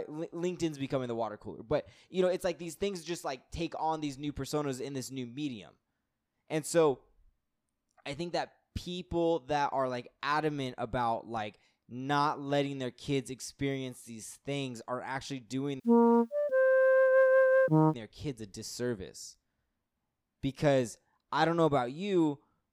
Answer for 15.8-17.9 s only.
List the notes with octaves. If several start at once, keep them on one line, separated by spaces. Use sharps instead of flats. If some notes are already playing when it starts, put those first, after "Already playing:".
A#3
D5
C5
D#3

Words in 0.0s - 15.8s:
LinkedIn's becoming the water cooler. But you know, it's like these things just like take on these new personas in this new medium. And so I think that people that are like adamant about like not letting their kids experience these things are actually doing